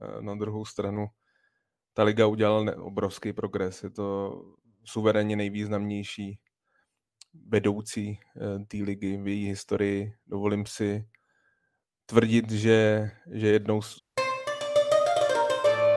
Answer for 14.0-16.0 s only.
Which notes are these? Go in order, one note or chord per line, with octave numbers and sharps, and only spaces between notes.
C5
D5
D5
D5
D#5
F5
D#5
D5
C5
A#4
C5
A2 F3 A3 D5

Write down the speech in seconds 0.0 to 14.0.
Na druhou stranu ta liga udělala obrovský progres. Je to suverénně nejvýznamnější vedoucí té ligy v její historii. Dovolím si tvrdit, že, že jednou